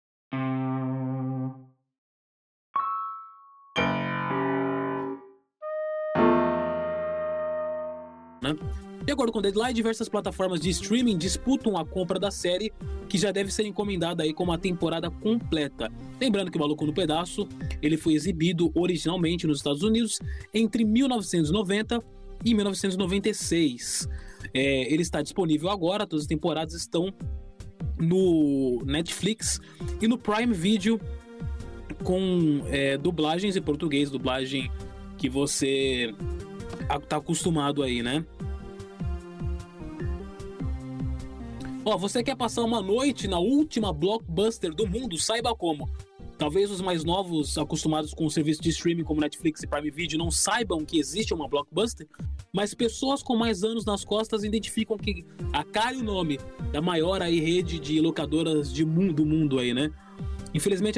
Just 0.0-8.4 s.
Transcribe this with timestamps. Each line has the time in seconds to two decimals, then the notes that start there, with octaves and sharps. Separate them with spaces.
0.33 C3
2.76 C#6 E6
3.76 F#1 D7 G7
4.31 C#4 G4
5.63 D#5
6.15 E2 F3 A3